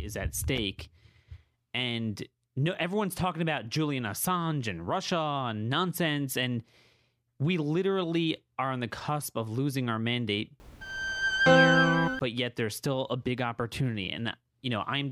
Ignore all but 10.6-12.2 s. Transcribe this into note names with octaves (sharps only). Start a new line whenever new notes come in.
G6
E3 C4